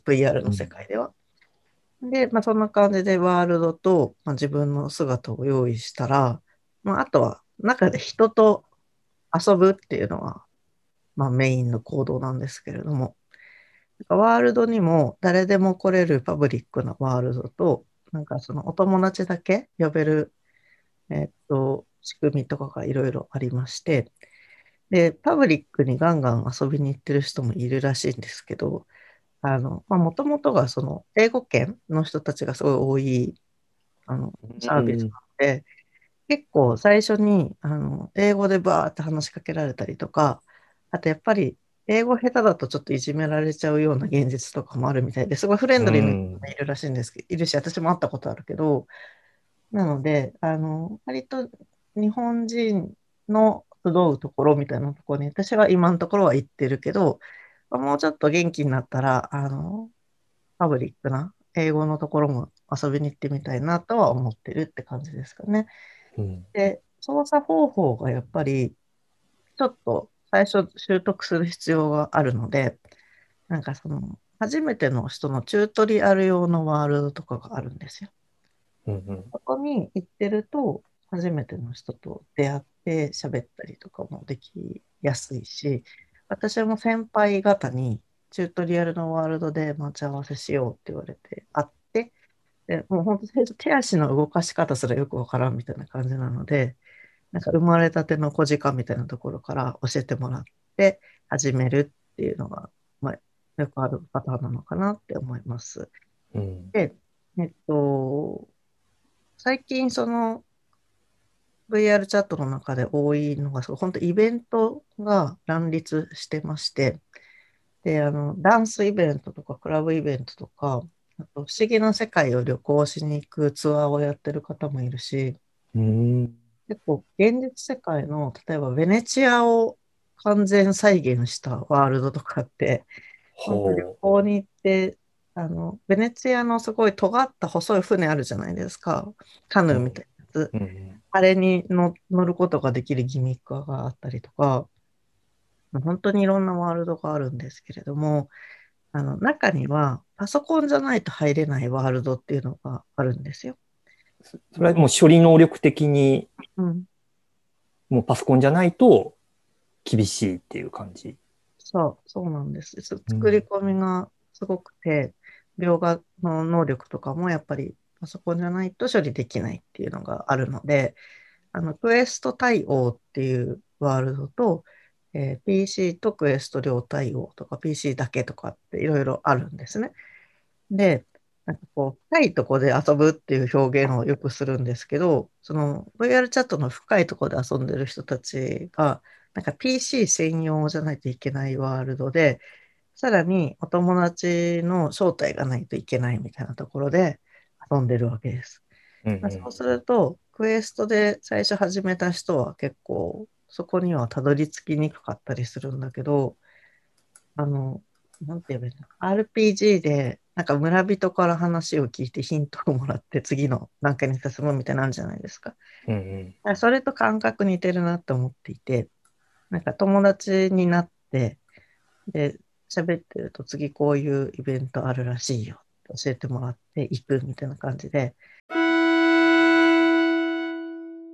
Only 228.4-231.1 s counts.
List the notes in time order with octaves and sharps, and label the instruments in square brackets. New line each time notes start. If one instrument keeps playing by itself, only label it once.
[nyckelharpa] E4 F#5